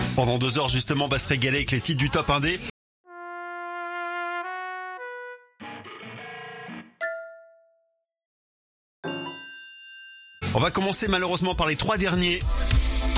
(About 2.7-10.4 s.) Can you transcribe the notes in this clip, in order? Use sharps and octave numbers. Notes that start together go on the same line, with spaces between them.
F4
F#4
B4
G#2 A#3 D4 A4 A#4 G#5
F#4 G#4 A4
A#2 F#3 A3 G#4 A4
A4 A#4 D#5 F#5
F3 F#3 A3 A#3 D#4
E5 F6 A6
G#1 F3 C#4 G6 F7
B5